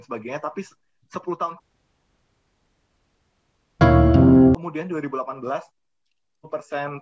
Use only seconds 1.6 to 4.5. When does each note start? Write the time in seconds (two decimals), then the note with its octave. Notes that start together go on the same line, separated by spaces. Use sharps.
3.81 D2 A#2 D#3 E4 C#5 F5
4.14 F2 C3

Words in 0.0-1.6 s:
sebagainya. Tapi 10 tahun